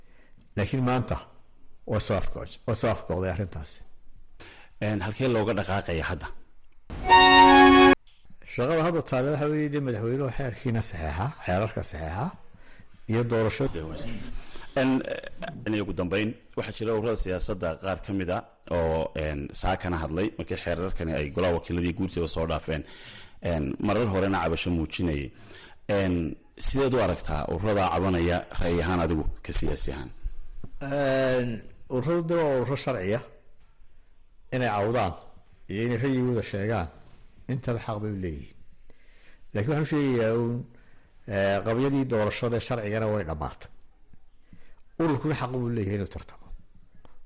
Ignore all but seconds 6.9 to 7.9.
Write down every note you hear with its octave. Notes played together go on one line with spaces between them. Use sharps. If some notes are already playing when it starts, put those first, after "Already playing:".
C#4 F#4 A#5
G#5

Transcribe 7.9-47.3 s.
shaqada hadda taale waxa weeye dee madaxweynuhu xeerkiina saxeexa xeerarka saxeexa iyo doorasho. Ugu dambeyn waxaa jira ururada siyaasadda qaar ka mid a oo saakana hadlay markii xeerarkani ay golaha wakiiladii guurtiiba soo dhaafeen. Marar horena cabasho muujinayay. Sideed u aragtaa ururada cabanaya ra'yi ahaan adigu ka siyaasi ahaan? Ururadu de waa ururo sharciya. Inay cawdaan iyo inay rayigooda sheegaan intaba xaq bay u leeyihiin lakiin waxaan u uun qabyadii doorashada sharcigana way dhammaatay ururkuna xaq buu leeyahay inuu tartamo